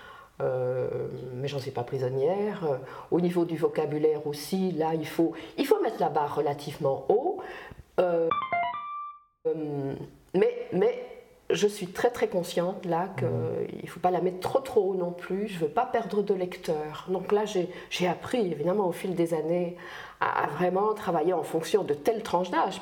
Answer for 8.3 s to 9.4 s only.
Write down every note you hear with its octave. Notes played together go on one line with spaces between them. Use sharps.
D6
C6
F5
B5
D6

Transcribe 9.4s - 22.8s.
Mais, mais je suis très très consciente là qu'il mmh. ne faut pas la mettre trop trop haut non plus, je ne veux pas perdre de lecteur. Donc là j'ai appris évidemment au fil des années à, vraiment travailler en fonction de telle tranche d'âge.